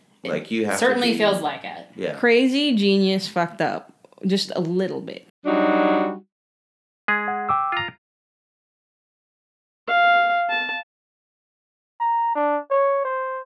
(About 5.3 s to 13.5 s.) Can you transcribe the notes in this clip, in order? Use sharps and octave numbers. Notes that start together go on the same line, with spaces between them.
F#3 G3 D4 D#4 F#4
G#3 G#4
F#5
G5 D6 E6
F4 A#5
F5
A5
A#5
D4
C#5
C5